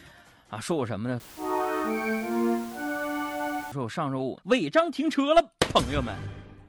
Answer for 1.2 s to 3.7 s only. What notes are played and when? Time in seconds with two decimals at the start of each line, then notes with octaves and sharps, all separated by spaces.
1.37 D#4 F#4 A4 D#5
1.84 A3 G5 C#7 D7
2.20 A#3 F4
2.70 D4 F#5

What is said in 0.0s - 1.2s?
啊，说我什么呢？